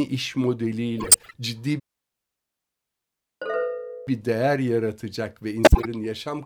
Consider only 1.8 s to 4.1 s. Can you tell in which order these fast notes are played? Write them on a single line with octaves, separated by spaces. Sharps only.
C5 A4 E5 B4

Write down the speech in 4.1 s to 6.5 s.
bir değer yaratacak ve insanların yaşam